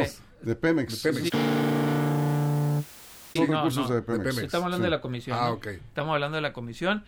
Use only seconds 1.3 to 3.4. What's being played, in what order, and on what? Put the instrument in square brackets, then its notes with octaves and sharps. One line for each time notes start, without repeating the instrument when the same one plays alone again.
[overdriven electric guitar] D3 A#3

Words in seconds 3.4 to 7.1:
Son no, recursos no, de de Pemex. Estamos hablando Sí. de la comisión. Ah, ok. Estamos hablando de la comisión.